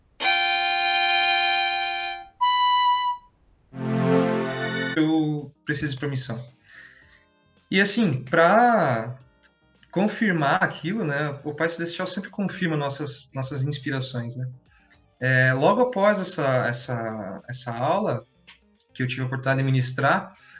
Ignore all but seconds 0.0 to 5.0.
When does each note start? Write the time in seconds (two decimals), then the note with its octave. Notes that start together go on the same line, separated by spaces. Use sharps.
0.20 F4 G5
2.41 B5
3.71 C3 F3 A3
4.33 F#6 A6 A#6 C#7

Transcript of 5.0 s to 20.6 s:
eu preciso para missão. E assim, para confirmar aquilo, né? O Pai Celestial sempre confirma nossas, nossas inspirações, né? É, logo após essa, essa, essa aula, que eu tive a oportunidade de ministrar,